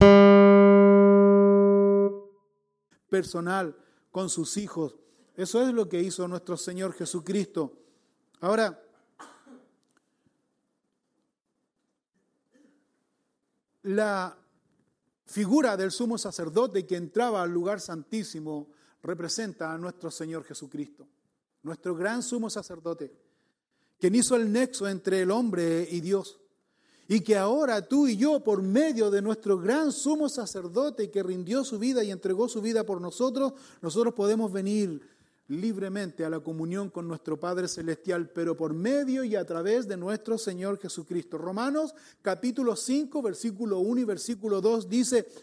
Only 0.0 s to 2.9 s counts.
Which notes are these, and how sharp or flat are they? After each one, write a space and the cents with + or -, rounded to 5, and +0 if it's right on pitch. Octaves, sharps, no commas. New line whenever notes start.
G3 +35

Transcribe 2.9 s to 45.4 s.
personal con sus hijos. Eso es lo que hizo nuestro Señor Jesucristo. Ahora, La figura del sumo sacerdote que entraba al lugar santísimo representa a nuestro Señor Jesucristo, nuestro gran sumo sacerdote, quien hizo el nexo entre el hombre y Dios. Y que ahora tú y yo, por medio de nuestro gran sumo sacerdote que rindió su vida y entregó su vida por nosotros, nosotros podemos venir libremente a la comunión con nuestro Padre Celestial, pero por medio y a través de nuestro Señor Jesucristo. Romanos capítulo 5, versículo 1 y versículo 2 dice,